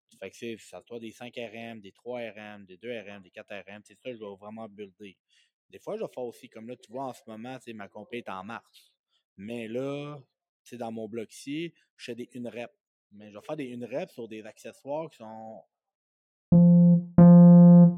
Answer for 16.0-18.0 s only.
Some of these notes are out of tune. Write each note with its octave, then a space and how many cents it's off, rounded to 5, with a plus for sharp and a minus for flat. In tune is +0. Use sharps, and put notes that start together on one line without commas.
F3 -10
F3 -5